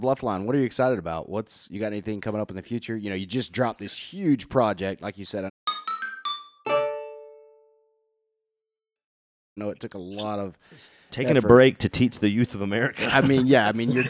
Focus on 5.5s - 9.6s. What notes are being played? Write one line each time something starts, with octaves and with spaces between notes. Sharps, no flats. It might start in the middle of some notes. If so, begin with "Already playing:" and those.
D#6
E6
G6
D6
A4 D5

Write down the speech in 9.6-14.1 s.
know it took a lot of. Taking effort. a break to teach the youth of America. I mean, yeah, I mean, you're